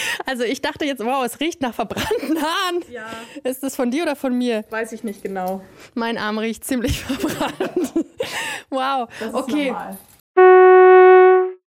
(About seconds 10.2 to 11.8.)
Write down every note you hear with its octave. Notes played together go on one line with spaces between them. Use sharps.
F#4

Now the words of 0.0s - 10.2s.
Also ich dachte jetzt, wow, es riecht nach verbrannten Haaren. Ja. Ist das von dir oder von mir? Weiß ich nicht genau. Mein Arm riecht ziemlich verbrannt. wow. Das ist okay. normal.